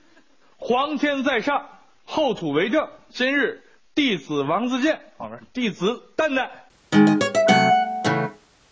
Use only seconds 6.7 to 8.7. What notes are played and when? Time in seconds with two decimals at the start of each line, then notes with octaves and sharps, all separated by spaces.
6.92 D#3 G#3 D#5
7.07 D#5
7.21 C#5
7.35 E5
7.48 C3 F#3 A3 F#5
8.04 C#3 E3 A3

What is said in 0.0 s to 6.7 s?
皇天在上。后土为证，今日弟子王自健，啊，不是弟子蛋蛋，